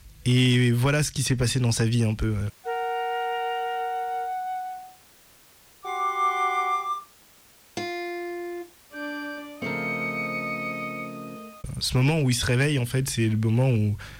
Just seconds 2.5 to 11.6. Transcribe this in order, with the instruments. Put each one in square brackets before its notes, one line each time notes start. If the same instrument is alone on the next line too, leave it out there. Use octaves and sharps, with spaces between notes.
[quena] A#4 [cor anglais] F#5
[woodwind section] F#4 G4 F#5 C6 D6
[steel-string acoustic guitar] F4
[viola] D4 D5 [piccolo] G6
[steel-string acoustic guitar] C#3 F3 C4 [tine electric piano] A3 A#4 [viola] D#5 [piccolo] C#7